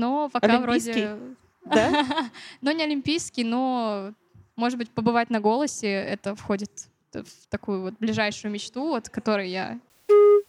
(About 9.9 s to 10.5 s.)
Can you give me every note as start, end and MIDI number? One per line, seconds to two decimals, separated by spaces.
10.09 10.35 68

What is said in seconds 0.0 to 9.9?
Но пока вроде... Да? Но не олимпийский, но, может быть, побывать на голосе, это входит в такую вот ближайшую мечту, от которой я